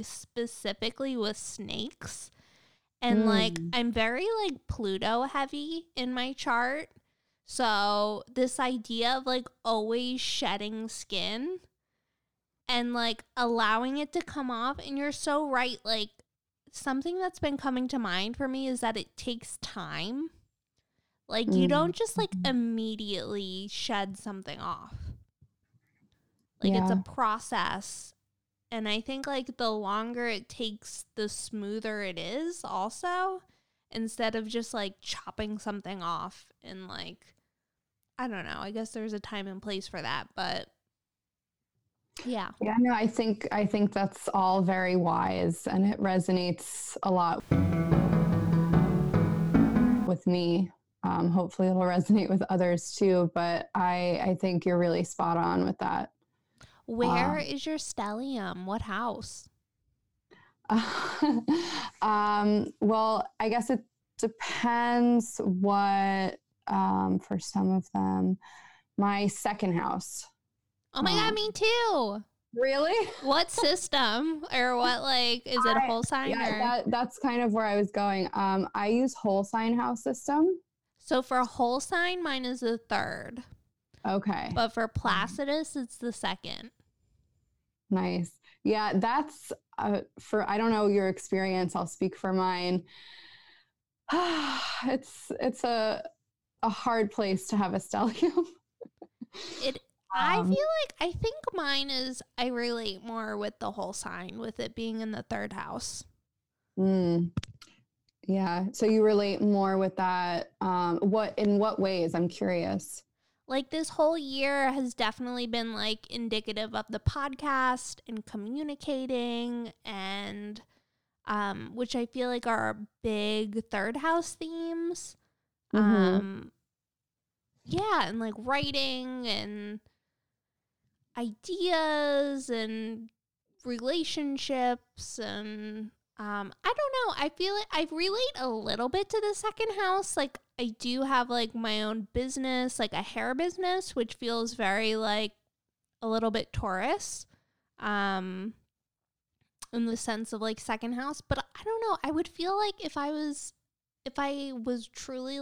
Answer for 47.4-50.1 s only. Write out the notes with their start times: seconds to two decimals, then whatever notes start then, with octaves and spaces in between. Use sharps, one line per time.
47.51 F#2 C#3 E3
47.72 E3
47.91 A1 D3 F#3
48.12 E3 G#3
48.32 G#2 E3
48.52 E3
48.73 A1 D3 F#3
49.14 G#2 E3 G#3
49.54 A1 A3 C#4
49.76 G#3 B3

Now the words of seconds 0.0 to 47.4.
specifically with snakes. And mm. like I'm very like Pluto heavy in my chart. So, this idea of like always shedding skin and like allowing it to come off, and you're so right. Like, something that's been coming to mind for me is that it takes time. Like, mm. you don't just like immediately shed something off. Like, yeah. it's a process. And I think like the longer it takes, the smoother it is, also instead of just like chopping something off and like I don't know. I guess there's a time and place for that, but yeah. Yeah, no, I think I think that's all very wise and it resonates a lot